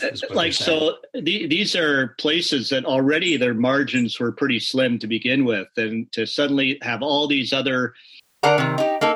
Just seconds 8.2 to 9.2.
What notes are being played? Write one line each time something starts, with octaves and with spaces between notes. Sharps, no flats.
D3 D4 A#4 D5 F#5 A#5
C3 D#3
D#4 G4
A#3 D#4 A4